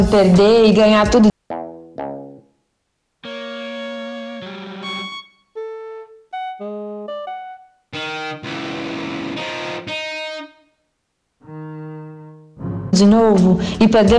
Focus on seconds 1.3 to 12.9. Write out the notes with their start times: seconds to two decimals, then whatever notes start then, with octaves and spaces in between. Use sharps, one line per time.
1.50 E2
1.98 C#2
3.25 A#3 C#5
4.42 F#3 G3
4.83 C#6
5.56 A4
6.33 F#5
6.60 G#3
7.08 D5
7.27 F#5
7.94 D#3
8.43 C#2 E3
9.36 F3 D#4
9.88 D#4
11.44 D#3
12.59 G#1 F#2 A#2 C#3 F3